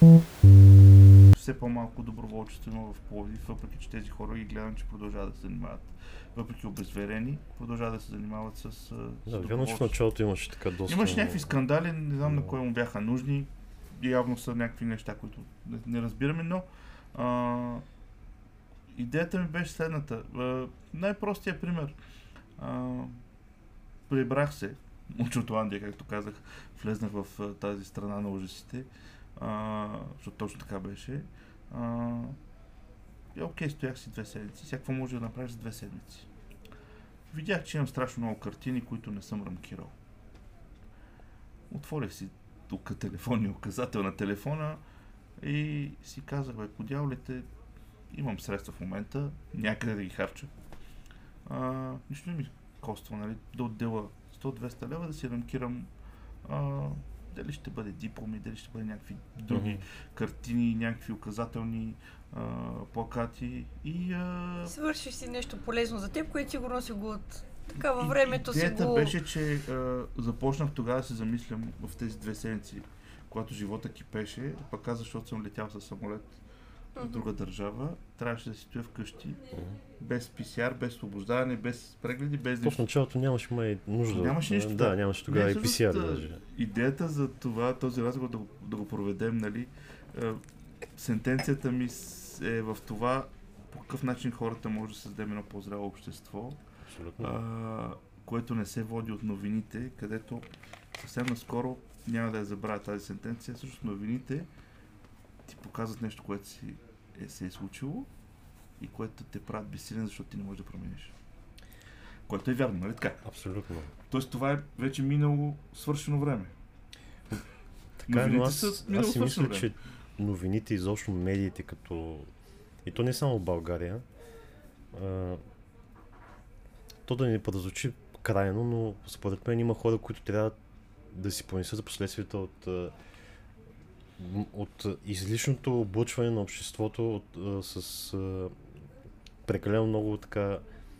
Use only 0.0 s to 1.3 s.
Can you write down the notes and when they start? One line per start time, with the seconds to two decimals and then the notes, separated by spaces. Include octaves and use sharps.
0.02 E3
0.43 G2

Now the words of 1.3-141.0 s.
все по-малко доброволчество има в Пловдив, въпреки че тези хора ги гледам, че продължават да се занимават. Въпреки обезверени, продължават да се занимават с, с Да, вярно, че в началото имаше така доста... Имаш някакви скандали, не знам на Да. кой му бяха нужни. Явно са някакви неща, които не, не разбираме, но а, идеята ми беше следната. А, най-простия пример. А, прибрах се от Шотландия, както казах, влезнах в тази страна на ужасите, защото точно така беше. А, и окей, стоях си две седмици. Какво може да направиш за две седмици? Видях, че имам страшно много картини, които не съм рамкирал. Отворих си тук телефонния указател на телефона и си казах, бе, по дяволите, имам средства в момента, някъде да ги харча. А, нищо не ми коства, нали, да отдела 100-200 лева да си рамкирам а, дали ще бъде дипломи, дали ще бъде някакви други Мгм. картини, някакви указателни а, плакати и а, Свършиш си нещо полезно за теб, което сигурно си го от така във И- времето си Идеята го... беше, че а, започнах тогава да се замислям в тези две седмици, когато живота кипеше, пък аз защото съм летял със самолет в друга държава, трябваше да си стоя вкъщи, без ПСР, без освобождаване, без прегледи, без То в нищо. началото нямаше май нужда. Нямаше нищо, Да, да. нямаше тогава и PCR даже. Идеята за това, този разговор да го, да го проведем, нали, сентенцията ми е в това, по какъв начин хората може да създадем едно по-здраво общество, Абсолютно. а, което не се води от новините, където съвсем наскоро няма да я забравя тази сентенция, всъщност новините ти показват нещо, което си е, се е случило и което те правят безсилен, защото ти не можеш да промениш. Което е вярно, нали така? Абсолютно. Тоест това е вече минало свършено време. Така, е, но аз, са аз си мисля, време. че новините, изобщо медиите, като... И то не само в България, а, то да не прозвучи крайно, но според мен има хора, които трябва да си понесат за последствията от, от излишното облъчване на обществото от, а, с а, прекалено много така